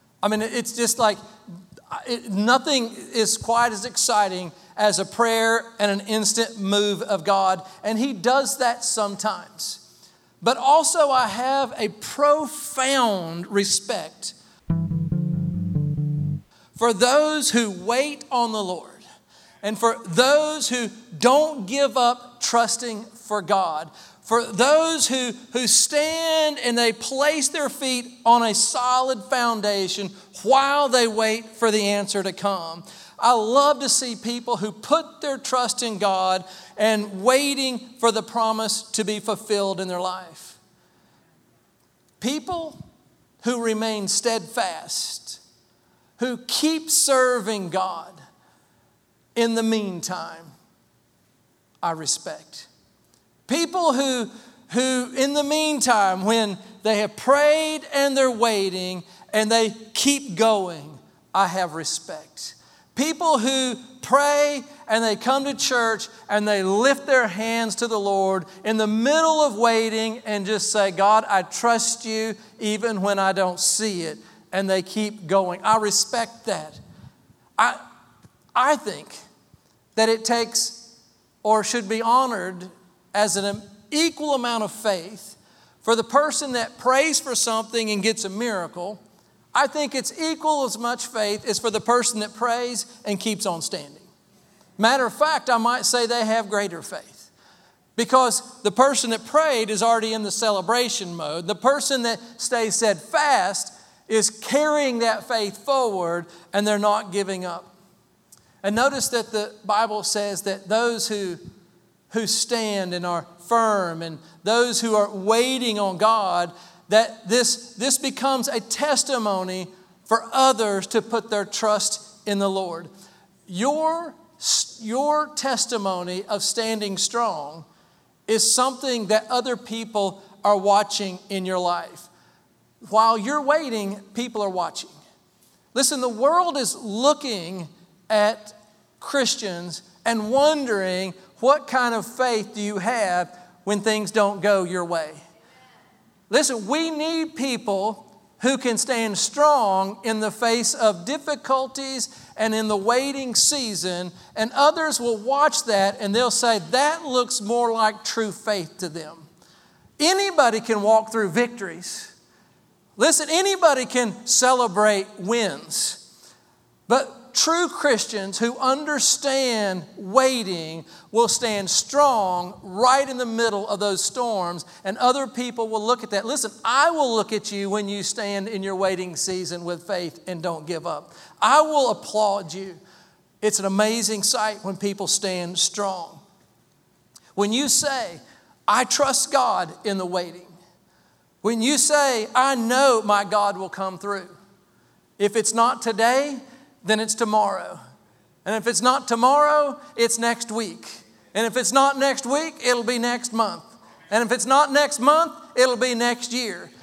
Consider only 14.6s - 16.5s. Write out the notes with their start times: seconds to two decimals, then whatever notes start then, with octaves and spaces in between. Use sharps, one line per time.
14.70 G2 E3
14.91 D3 E3
15.12 D3 F3
15.33 G2
15.54 G2
15.75 D3
15.97 D3
16.18 G2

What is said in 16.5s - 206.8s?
for those who wait on the Lord and for those who don't give up trusting for God. For those who, who stand and they place their feet on a solid foundation while they wait for the answer to come. I love to see people who put their trust in God and waiting for the promise to be fulfilled in their life. People who remain steadfast, who keep serving God in the meantime, I respect. People who, who, in the meantime, when they have prayed and they're waiting and they keep going, I have respect. People who pray and they come to church and they lift their hands to the Lord in the middle of waiting and just say, God, I trust you even when I don't see it. And they keep going. I respect that. I, I think that it takes or should be honored as an equal amount of faith for the person that prays for something and gets a miracle I think it's equal as much faith as for the person that prays and keeps on standing. Matter of fact, I might say they have greater faith because the person that prayed is already in the celebration mode. The person that stays steadfast is carrying that faith forward and they're not giving up. And notice that the Bible says that those who, who stand and are firm and those who are waiting on God, that this, this becomes a testimony for others to put their trust in the Lord. Your, your testimony of standing strong is something that other people are watching in your life. While you're waiting, people are watching. Listen, the world is looking at Christians and wondering what kind of faith do you have when things don't go your way. Listen, we need people who can stand strong in the face of difficulties and in the waiting season, and others will watch that and they'll say, That looks more like true faith to them. Anybody can walk through victories. Listen, anybody can celebrate wins. But true Christians who understand waiting will stand strong right in the middle of those storms, and other people will look at that. Listen, I will look at you when you stand in your waiting season with faith and don't give up. I will applaud you. It's an amazing sight when people stand strong. When you say, I trust God in the waiting, when you say, I know my God will come through, if it's not today, then it's tomorrow. And if it's not tomorrow, it's next week. And if it's not next week, it'll be next month. And if it's not next month, it'll be next year.